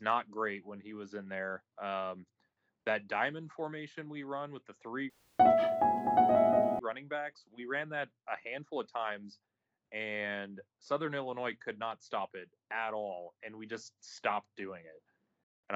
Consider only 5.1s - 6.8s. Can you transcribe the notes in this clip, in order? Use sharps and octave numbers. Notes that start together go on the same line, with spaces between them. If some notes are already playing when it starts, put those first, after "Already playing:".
F#5
E5
G#5
G#5
F#5
D#5
E5
D#5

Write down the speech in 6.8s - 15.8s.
running backs, we ran that a handful of times, and Southern Illinois could not stop it at all, and we just stopped doing it. And